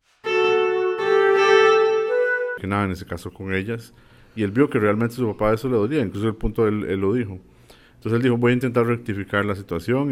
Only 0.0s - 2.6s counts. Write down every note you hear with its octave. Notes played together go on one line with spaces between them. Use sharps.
F#4 A4
G4 A4
A4
B4